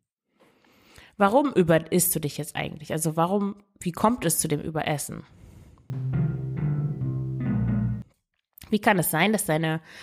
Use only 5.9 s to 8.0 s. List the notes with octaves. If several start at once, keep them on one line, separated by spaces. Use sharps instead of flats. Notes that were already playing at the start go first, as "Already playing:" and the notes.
Already playing: C3
C2 D#3 F3
C2 D3 E3
C3
B3
A#1 G#3 A#3
G#3 A#3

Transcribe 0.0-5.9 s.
Warum überisst du dich jetzt eigentlich? Also warum, wie kommt es zu dem Überessen?